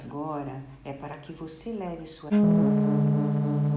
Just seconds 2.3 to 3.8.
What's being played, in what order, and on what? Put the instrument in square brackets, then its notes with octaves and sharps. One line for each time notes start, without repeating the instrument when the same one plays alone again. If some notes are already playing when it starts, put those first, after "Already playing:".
Already playing: [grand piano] G#3
[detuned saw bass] E3
C#3
D3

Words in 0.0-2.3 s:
agora é para que você leve sua